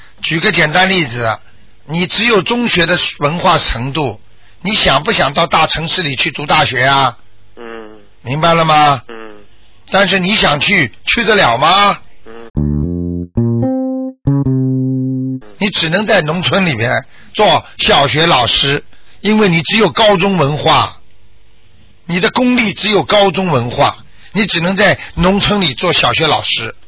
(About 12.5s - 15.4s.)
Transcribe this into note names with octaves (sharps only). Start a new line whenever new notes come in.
D2
F2
A#2
C4
C#3
C3